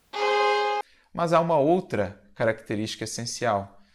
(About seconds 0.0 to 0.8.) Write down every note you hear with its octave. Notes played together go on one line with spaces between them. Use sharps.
G#4 C5